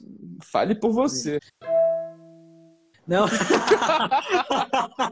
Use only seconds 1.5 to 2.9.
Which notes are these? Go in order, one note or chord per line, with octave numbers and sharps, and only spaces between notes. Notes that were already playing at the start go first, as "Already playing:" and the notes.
E3 C5 E5